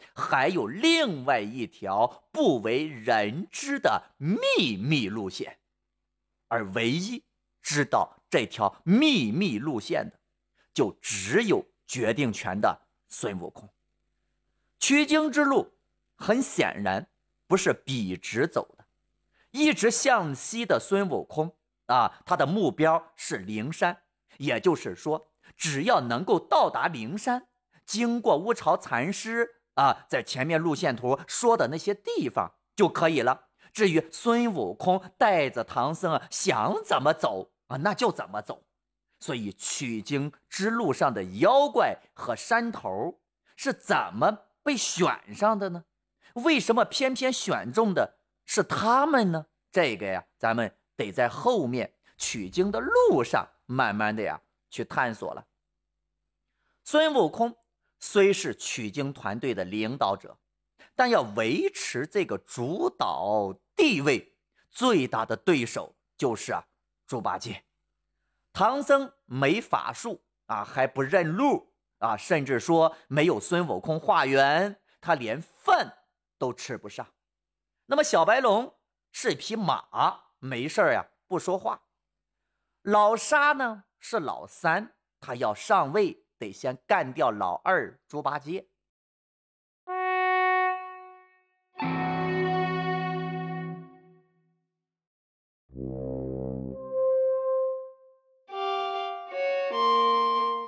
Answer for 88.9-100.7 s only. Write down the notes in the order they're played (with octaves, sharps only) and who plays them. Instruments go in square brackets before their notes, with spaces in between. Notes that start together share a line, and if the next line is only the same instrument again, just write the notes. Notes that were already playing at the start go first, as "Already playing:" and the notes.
[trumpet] F#4
[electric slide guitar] E3 C4 A5 [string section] F#4
[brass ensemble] C2
C5
[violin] G4 F5
F#4 C#5
A#3 C6